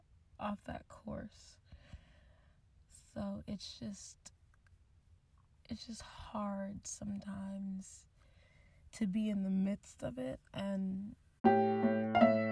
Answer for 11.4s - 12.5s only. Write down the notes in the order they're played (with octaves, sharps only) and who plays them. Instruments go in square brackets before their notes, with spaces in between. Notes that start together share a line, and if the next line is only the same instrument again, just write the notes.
[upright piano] A2 G4
A2
F5
A2 E5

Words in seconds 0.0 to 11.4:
off that course. So it's just it's just hard sometimes to be in the midst of it and